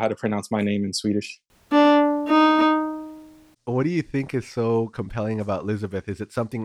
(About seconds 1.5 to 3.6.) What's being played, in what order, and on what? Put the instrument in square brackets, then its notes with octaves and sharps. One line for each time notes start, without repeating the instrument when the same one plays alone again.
[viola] D4
D#4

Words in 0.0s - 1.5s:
how to pronounce my name in Swedish.